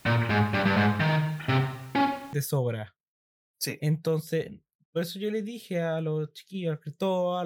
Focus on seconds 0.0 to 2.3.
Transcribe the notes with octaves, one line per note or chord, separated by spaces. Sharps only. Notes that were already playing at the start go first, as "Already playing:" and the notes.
A#2
G#2
G2
G2
G#2
D#3
C3
C#4